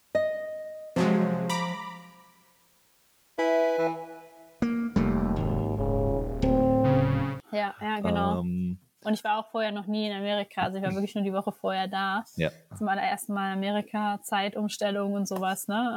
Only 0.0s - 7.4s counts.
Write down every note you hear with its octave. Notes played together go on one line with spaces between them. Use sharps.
D#5
C3 F3 F#3 G#3
A#5 B5 D6
E4 B4 E5 G#5
E3
A#3
F1 D#2 G3 A3 A#3
G#1
D#1 C#3
D1 C4
C#3